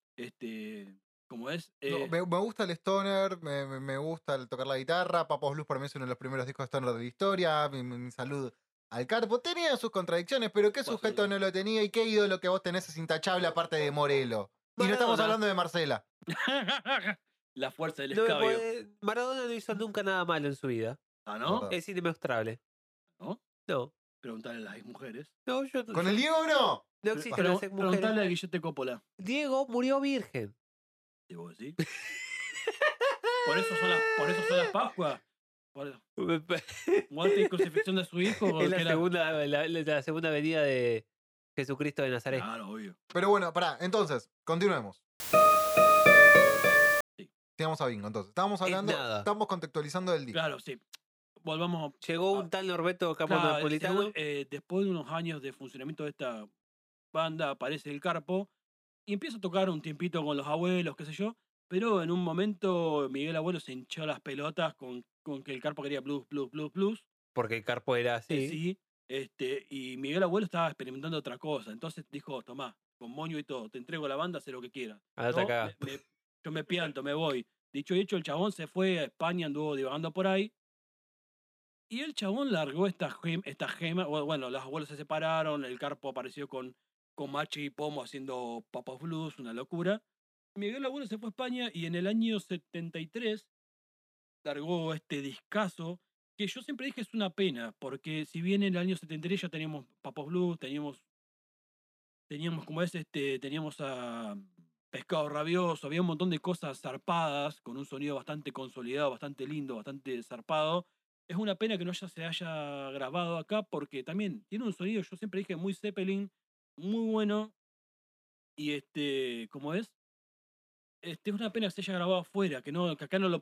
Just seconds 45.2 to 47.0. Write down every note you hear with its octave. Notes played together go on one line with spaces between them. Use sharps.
D#5
D#5
D5
C#5
D5